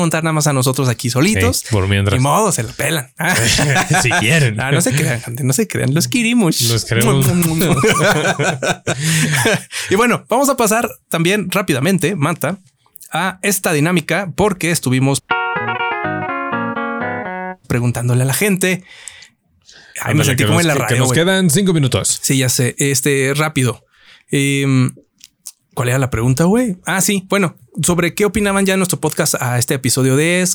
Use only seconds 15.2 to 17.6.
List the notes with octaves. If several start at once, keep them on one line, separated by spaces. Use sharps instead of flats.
F#4 A#4
A#2 F3 G#4 B4
F#4 A#4
B4
F#4 A#4
F4 G#4
G#2 D#3 D#4 F#4
D#4
C#4 F4
A#2 F3 A#3 C#4
A#3 C#4
G#2 F3 G#3 B3
F#3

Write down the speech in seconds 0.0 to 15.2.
contar nada más a nosotros aquí solitos. Por mientras. Ni modo, se lo pelan. si quieren. Ah, no se crean, gente, no se crean, los queremos. Los queremos. y bueno, vamos a pasar también rápidamente, Manta, a esta dinámica porque estuvimos